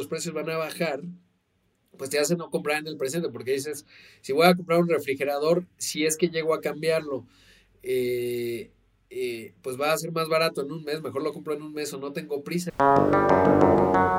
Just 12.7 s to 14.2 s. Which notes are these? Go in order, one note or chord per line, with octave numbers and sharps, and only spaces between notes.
C#3
G1
G3
F#2
G1
F#2
F#2
F#3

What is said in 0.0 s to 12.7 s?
los precios van a bajar, pues te hace no comprar en el presente, porque dices, si voy a comprar un refrigerador, si es que llego a cambiarlo, eh, eh, pues va a ser más barato en un mes, mejor lo compro en un mes o no tengo prisa